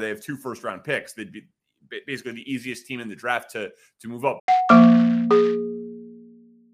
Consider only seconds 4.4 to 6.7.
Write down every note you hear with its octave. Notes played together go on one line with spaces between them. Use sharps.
F#5
F3 A#3 D6
G#4